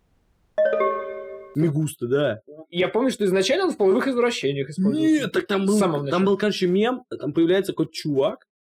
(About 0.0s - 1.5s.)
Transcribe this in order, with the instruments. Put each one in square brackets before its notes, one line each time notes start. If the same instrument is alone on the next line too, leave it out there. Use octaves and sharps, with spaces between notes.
[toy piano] D#5
C#5
A4
G4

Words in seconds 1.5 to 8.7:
Мегуста, да. Я помню, что изначально он в половых извращениях использовался. Нет, так там был, там был, короче, мем, там появляется какой-то чувак,